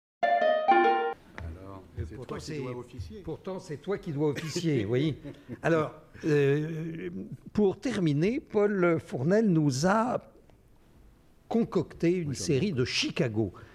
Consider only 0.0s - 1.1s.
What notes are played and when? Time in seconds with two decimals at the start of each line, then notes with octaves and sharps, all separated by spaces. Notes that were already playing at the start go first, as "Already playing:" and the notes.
0.23 D5 F5
0.41 D#5
0.68 F4 G5
0.84 A#4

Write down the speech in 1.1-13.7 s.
Alors, pourtant, c'est toi, pourtant, c'est toi qui dois officier, oui. Alors, euh, pour terminer, Paul Fournel nous a concocté une série de Chicago.